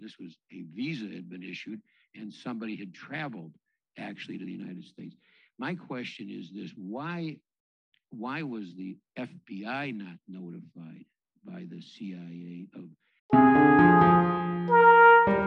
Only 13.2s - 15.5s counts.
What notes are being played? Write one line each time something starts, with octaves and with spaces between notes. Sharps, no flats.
C3 G#4
D3
F3
F3
A#4
G3